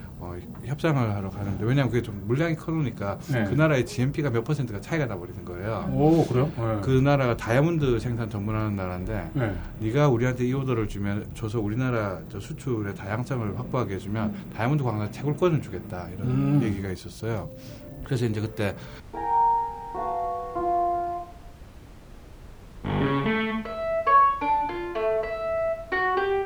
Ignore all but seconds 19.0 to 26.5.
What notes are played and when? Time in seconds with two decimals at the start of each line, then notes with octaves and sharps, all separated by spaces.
19.13 A#4 G5 G#5 A#5
19.94 F#4 B4 F5 A5
20.55 F4
22.85 G1
23.01 C#3
23.25 A3
23.65 E5
24.07 C#5
24.41 D4
24.69 F4
24.95 A3
25.23 E5
25.92 F#4
26.17 G4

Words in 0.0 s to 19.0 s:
어, 협상을 하러 가는데, 왜냐면 그게 좀 물량이 커놓으니까, 네. 그 나라의 GMP가 몇 퍼센트가 차이가 나버리는 거예요. 오, 그래요? 네. 그 나라가 다이아몬드 생산 전문하는 나라인데, 네. 네가 우리한테 이 오더를 주면 줘서 우리나라 저 수출의 다양성을 확보하게 해주면 다이아몬드 광산 채굴권을 주겠다 이런 음. 얘기가 있었어요. 그래서 이제 그때